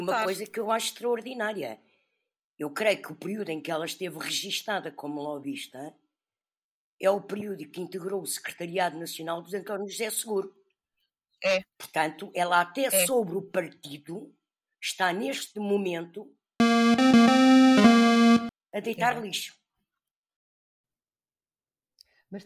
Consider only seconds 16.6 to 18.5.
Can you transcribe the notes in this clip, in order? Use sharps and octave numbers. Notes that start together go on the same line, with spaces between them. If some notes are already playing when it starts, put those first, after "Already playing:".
Already playing: A#3
C4
A#3
C4
G#3
A#3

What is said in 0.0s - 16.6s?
Há aqui uma coisa que eu acho extraordinária. Eu creio que o período em que ela esteve registada como lobista é o período que integrou o Secretariado Nacional dos António José Seguro. É. Portanto, ela até É. sobre o partido está neste momento